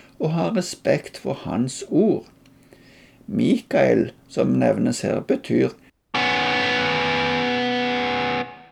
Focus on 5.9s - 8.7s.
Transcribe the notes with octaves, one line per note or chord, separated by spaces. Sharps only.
B3 C#4